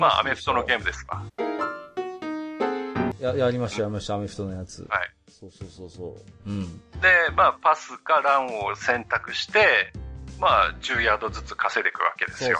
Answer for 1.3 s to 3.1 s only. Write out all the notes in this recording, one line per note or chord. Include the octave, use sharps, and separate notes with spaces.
D#4 E4 G#4 A#4 F5
D5 C6 E6 F6
F#4
D#4
C4 G#4 A4 C5 F#5 A5
A#1 F#2 B2 G4 G#4 G5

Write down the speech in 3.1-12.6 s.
や、やりましたやりました、アメフトのやつ。はい。そうそうそうそう。うん。で、まあ、パスかランを選択して、まあ、10ヤードずつ稼いでいくわけですよ。